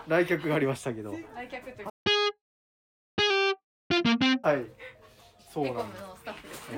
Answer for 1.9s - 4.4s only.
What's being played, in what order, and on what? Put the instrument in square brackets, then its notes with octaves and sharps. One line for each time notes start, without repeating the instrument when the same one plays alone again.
[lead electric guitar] G#4
G#4
G4
F4
A#3
C4